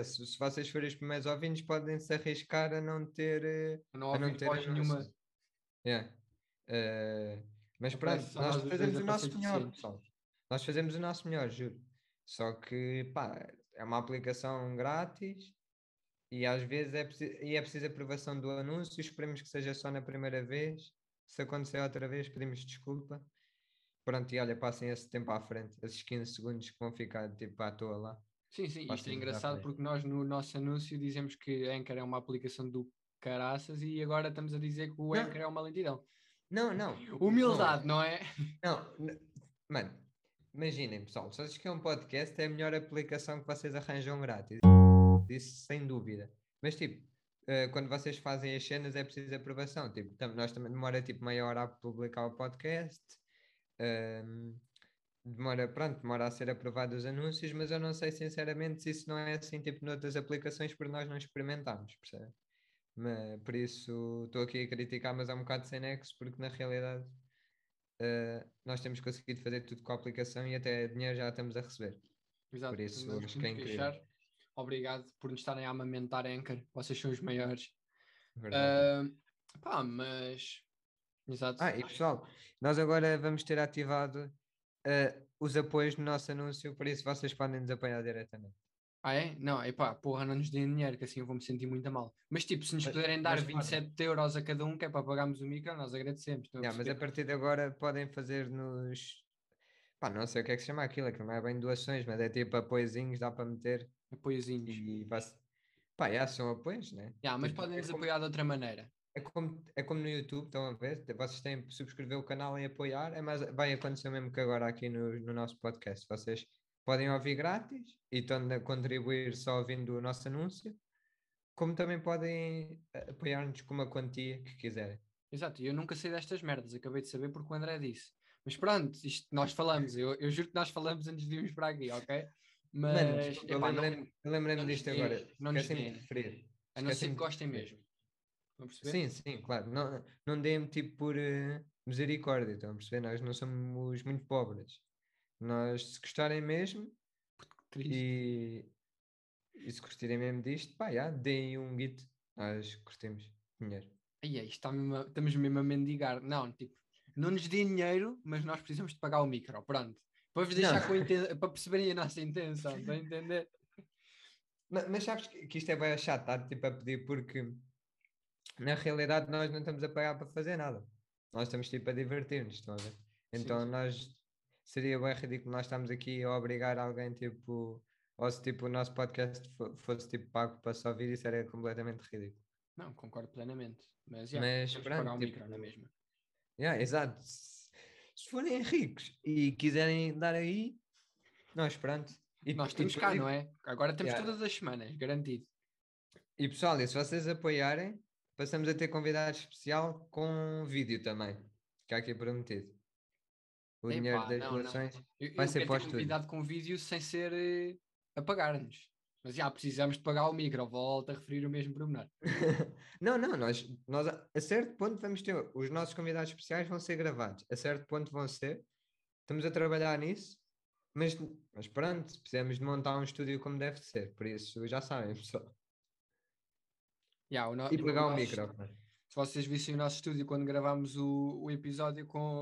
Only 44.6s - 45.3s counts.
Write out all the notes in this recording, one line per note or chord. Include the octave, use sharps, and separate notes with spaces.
F#2